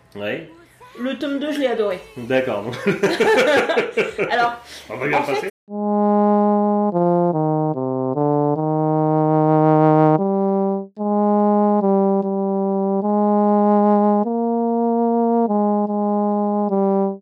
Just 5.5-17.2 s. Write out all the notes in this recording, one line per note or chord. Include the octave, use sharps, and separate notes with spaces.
G#3
F3
D#3
C3
D3
D#3
G3
G#3
G3
G3
G#3
A#3
G#3
G#3
G3